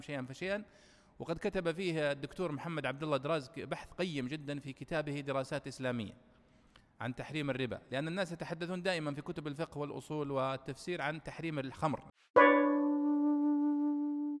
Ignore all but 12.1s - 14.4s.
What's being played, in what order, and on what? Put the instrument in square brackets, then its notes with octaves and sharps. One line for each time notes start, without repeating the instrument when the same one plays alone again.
[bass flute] D4 [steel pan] B4 C#5 D5